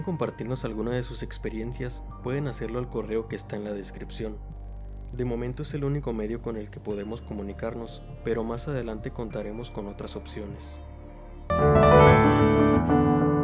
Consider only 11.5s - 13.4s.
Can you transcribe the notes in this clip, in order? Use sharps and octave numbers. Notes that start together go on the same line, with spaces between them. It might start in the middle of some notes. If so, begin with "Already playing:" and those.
Already playing: E1 D5
D2 D3
E1 E5
D5
D2 D3 B4
A4
A2
A3 D4
A2
A3 D4
E2
D3 B3 D4
E2
D3 B3 D4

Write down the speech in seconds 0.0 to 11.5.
compartirnos alguna de sus experiencias, pueden hacerlo al correo que está en la descripción. De momento es el único medio con el que podemos comunicarnos, pero más adelante contaremos con otras opciones.